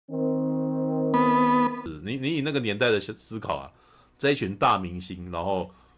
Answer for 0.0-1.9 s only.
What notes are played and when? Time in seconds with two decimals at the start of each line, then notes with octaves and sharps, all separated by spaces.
0.11 D#3 C4
1.14 B3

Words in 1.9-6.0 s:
你你以那个年代的思考啊，这一群大明星，然后